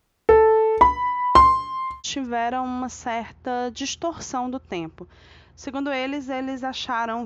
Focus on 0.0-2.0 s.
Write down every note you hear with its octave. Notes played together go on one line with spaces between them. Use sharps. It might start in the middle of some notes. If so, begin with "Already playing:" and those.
A4
B5
C6